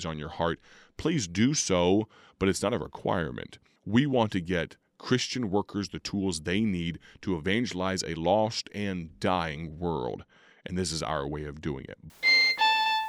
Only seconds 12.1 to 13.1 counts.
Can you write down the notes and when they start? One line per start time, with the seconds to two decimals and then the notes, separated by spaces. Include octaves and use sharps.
12.24 C7
12.59 A5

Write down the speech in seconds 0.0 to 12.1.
on your heart, please do so, but it's not a requirement. We want to get Christian workers the tools they need to evangelize a lost and dying world. And this is our way of doing it.